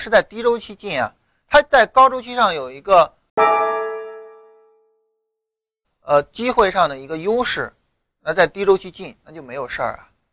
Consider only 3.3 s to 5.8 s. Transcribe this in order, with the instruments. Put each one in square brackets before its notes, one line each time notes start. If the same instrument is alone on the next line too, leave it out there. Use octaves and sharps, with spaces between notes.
[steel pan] A4 E5 G#5 A#5 D6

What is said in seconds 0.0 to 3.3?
是在低周期进啊，它在高周期上有一个